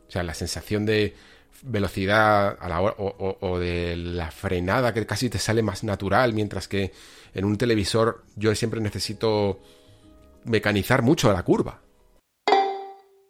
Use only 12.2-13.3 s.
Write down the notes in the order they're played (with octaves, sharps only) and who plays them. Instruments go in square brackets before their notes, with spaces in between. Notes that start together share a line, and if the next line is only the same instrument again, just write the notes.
[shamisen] G#4
G4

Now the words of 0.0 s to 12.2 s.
O sea, la sensación de velocidad a la hora, o, de la frenada que casi te sale más natural, mientras que en un televisor yo siempre necesito mecanizar mucho la curva.